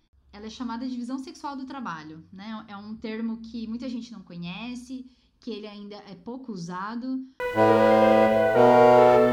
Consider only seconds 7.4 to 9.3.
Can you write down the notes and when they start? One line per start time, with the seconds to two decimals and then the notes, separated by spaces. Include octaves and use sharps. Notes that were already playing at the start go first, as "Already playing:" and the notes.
Already playing: B4
7.55 A2
7.69 A#4
7.80 B4
7.91 C5
8.02 C5
8.12 B4
8.55 B2 A#4
8.98 A4